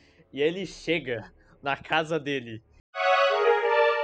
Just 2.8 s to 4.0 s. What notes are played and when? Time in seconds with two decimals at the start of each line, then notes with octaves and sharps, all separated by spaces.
2.92 C#5 E5 F#5 C#6 D#6 F#6
3.28 G#4 A#4
3.60 A#4 D5 A5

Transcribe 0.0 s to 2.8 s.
e aí ele chega na casa dele